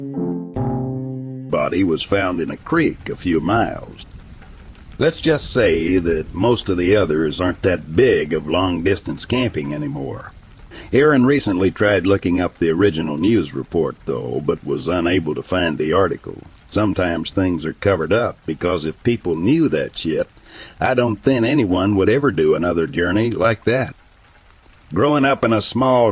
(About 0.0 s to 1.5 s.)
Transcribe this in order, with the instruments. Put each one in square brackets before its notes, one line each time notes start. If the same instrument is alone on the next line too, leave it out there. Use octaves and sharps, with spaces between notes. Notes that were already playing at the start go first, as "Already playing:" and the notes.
Already playing: [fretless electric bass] C#3
[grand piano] F3 A3 C4
[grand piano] A#1 [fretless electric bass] C3